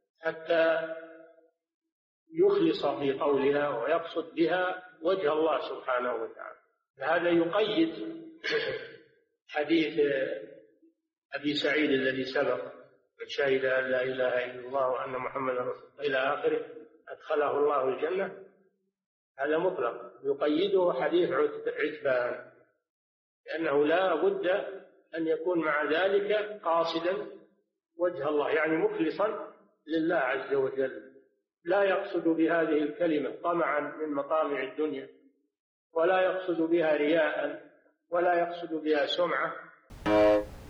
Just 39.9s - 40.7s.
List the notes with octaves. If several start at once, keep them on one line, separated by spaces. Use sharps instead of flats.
G#2